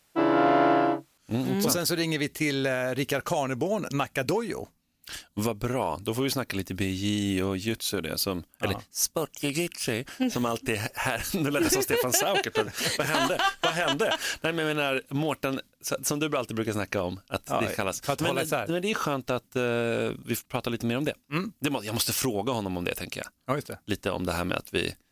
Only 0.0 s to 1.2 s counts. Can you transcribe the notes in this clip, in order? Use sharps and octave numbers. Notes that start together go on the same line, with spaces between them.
C#3 E3 D4 E4 F4 F5